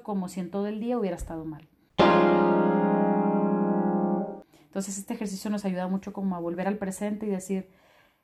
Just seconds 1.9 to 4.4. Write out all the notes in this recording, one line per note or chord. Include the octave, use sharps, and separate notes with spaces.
F3 G3 G#3 C#4 D#4 F4